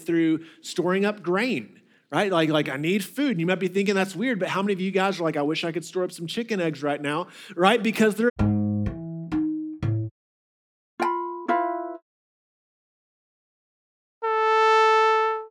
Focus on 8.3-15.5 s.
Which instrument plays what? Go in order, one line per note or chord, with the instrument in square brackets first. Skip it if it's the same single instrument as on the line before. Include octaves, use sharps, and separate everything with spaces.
[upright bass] G#2
E3
D#4
A2
[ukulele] F4 G5 B5
E4 F4 B4 F5
[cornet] A4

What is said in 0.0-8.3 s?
through storing up grain right? Like, like I need food. And you might be thinking that's weird, but how many of you guys are like, I wish I could store up some chicken eggs right now, right? Because they're